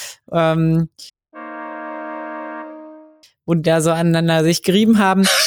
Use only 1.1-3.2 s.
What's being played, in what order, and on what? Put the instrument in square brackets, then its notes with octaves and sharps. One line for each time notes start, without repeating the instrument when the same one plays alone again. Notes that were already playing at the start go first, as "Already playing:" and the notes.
[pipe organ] A#3 C5 C#5 [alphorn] D#4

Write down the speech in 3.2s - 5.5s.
wo da so aneinander sich gerieben haben.